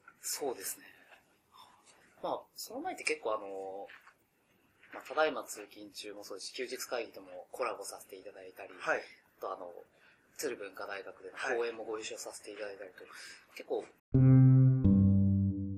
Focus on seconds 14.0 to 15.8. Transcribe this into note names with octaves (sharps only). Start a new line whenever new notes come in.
C3
G2